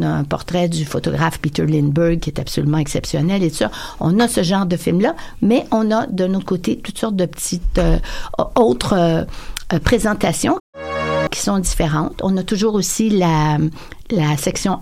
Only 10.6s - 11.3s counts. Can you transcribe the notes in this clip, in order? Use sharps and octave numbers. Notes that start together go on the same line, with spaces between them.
D#2 D#3 C#5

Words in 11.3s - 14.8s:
qui sont différentes. On a toujours aussi la la section